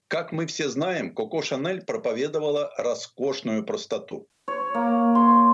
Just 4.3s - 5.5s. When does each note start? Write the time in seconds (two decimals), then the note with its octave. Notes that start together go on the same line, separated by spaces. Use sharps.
4.48 C#5
4.74 A#3
5.15 C6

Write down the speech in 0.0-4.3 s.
Как мы все знаем, Коко Шанель проповедовала роскошную простоту.